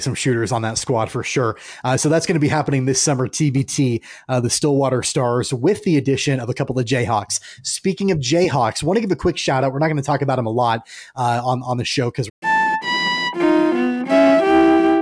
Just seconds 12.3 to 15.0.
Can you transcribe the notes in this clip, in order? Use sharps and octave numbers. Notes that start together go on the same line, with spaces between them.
A5
B5
D#4 F4
B3
C#4 E5
E4 G4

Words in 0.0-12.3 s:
some shooters on that squad for sure. Uh, so that's going to be happening this summer. TBT, uh, the Stillwater Stars, with the addition of a couple of Jayhawks. Speaking of Jayhawks, want to give a quick shout out. We're not going to talk about them a lot uh, on on the show because